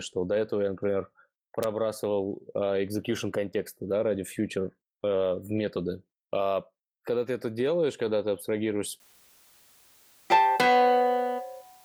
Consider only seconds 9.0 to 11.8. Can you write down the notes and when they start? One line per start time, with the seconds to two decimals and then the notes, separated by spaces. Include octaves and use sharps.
10.30 G4 C5 A5
10.60 B3 C5 C#5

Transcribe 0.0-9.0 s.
что до этого я, например, пробрасывал uh, execution контекста, да, ради future uh, в методы. А когда ты это делаешь, когда ты абстрагируешься